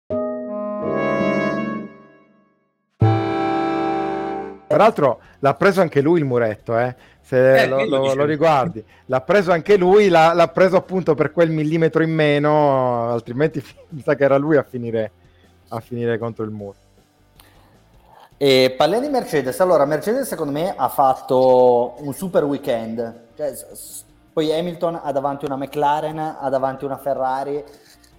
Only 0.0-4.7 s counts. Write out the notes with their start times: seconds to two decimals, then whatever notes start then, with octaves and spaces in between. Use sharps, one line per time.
0.10 B3 G#4 D#5
0.45 G#3
0.82 D2 E4 G4 A#4 C#5
1.21 G3 D#4
1.56 A3
3.02 D2 A2 D3 G3 E4 G5